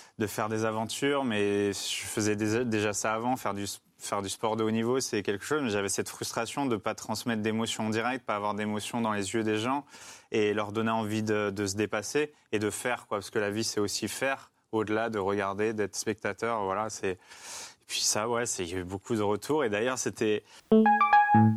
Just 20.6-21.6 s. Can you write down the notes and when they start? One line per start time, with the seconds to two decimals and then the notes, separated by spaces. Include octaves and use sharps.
20.72 A3
20.86 G#5
21.01 D6
21.13 G#5
21.34 A2